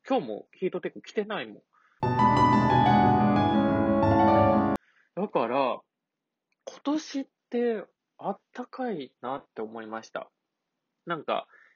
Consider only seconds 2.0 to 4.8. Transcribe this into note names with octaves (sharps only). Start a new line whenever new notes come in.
B2 A5
G#3 D4 B5
B2 B5
G#3 D4 A5
B2 G#5
G#3 D4 F#5
B2
G#3 D4
A2 G#5
G#3 C#4
A2
G#3 C#4
A2 A5
F5
G#3 C#4 F#5
D5
A2 C#5
G#3 C#4